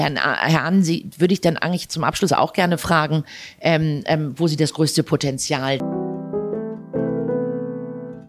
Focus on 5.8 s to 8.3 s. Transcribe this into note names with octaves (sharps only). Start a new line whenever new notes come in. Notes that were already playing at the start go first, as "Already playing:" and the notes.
Already playing: E3 G3 C4
F#4
G#3 G#4
A3 A4
C3 E3 A3 C5
B4
A#4
B3 B4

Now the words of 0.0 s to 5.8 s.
Herrn, Herr Ansi, würde ich dann eigentlich zum Abschluss auch gerne fragen, ähm, ähm, wo Sie das größte Potenzial